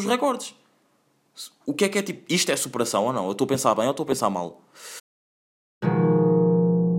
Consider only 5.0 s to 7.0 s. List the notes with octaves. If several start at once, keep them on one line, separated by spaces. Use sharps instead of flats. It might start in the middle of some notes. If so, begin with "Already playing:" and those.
B2 D#3 F3 G#3